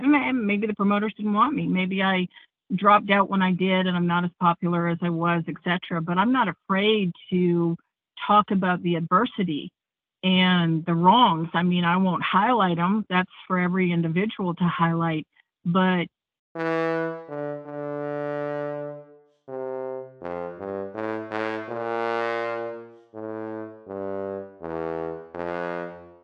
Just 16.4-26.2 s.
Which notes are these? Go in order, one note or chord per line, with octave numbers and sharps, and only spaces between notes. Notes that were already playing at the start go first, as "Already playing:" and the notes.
E3
D3
D3
C3
F2
G2
A2
A2
A#2
A2
G2
E2
F2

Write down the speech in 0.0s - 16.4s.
And ma- maybe the promoters didn't want me. Maybe I dropped out when I did, and I'm not as popular as I was, etc. But I'm not afraid to talk about the adversity and the wrongs. I mean, I won't highlight them. That's for every individual to highlight. But